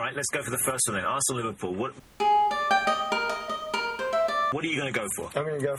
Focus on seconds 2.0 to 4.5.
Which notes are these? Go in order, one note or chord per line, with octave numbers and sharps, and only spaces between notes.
G#4
D5
G5
D#5
A#4
D#5
D#5
A#4
C5
E5
D5